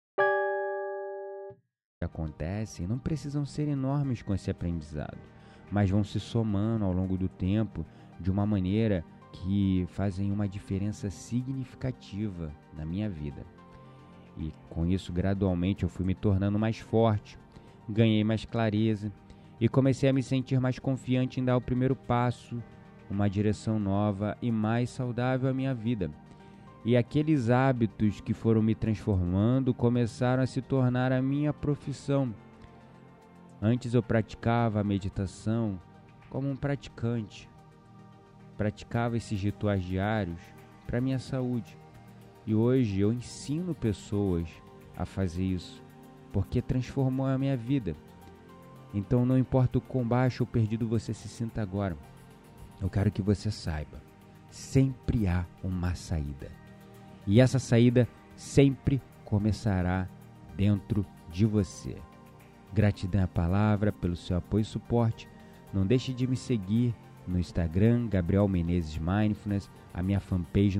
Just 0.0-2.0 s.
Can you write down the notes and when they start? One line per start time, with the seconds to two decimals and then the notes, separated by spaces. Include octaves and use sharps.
0.18 G4 D5 G#5 G#6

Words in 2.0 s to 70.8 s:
acontecem não precisam ser enormes com esse aprendizado, mas vão se somando ao longo do tempo de uma maneira que fazem uma diferença significativa na minha vida. E com isso, gradualmente, eu fui me tornando mais forte, ganhei mais clareza e comecei a me sentir mais confiante em dar o primeiro passo, uma direção nova e mais saudável à minha vida. E aqueles hábitos que foram me transformando começaram a se tornar a minha profissão. Antes eu praticava a meditação como um praticante. Praticava esses rituais diários para minha saúde. E hoje eu ensino pessoas a fazer isso, porque transformou a minha vida. Então não importa o quão baixo ou perdido você se sinta agora, eu quero que você saiba, sempre há uma saída. E essa saída sempre começará dentro de você. Gratidão à palavra pelo seu apoio e suporte. Não deixe de me seguir no Instagram, Gabriel Menezes Mindfulness, a minha fanpage